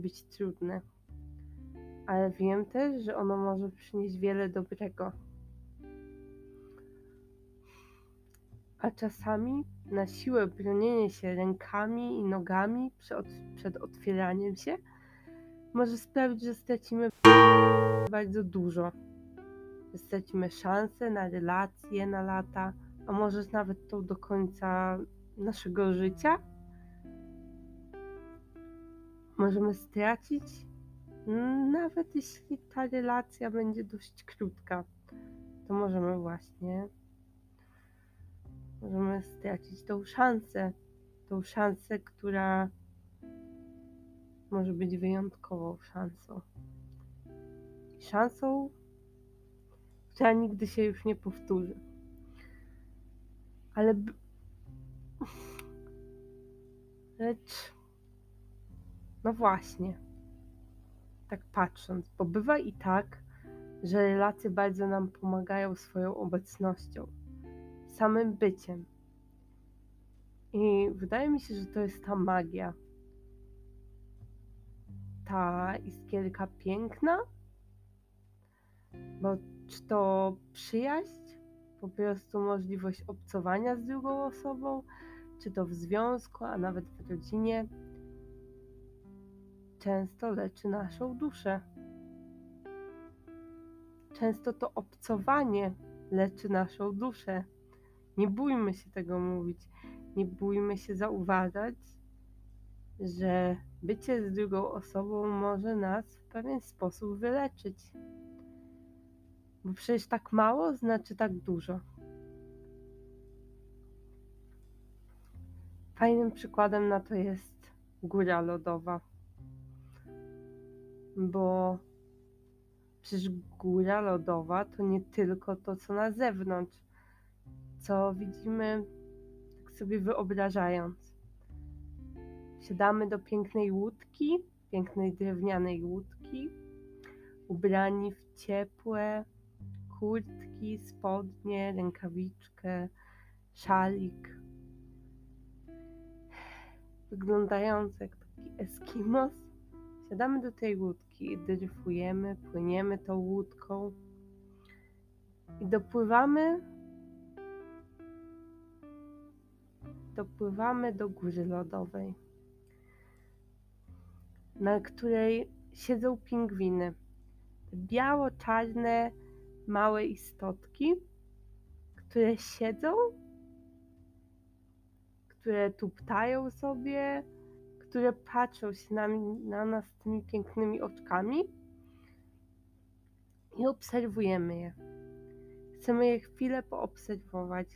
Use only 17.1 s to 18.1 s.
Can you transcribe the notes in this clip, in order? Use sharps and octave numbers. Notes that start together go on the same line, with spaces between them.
A2 A#4 G5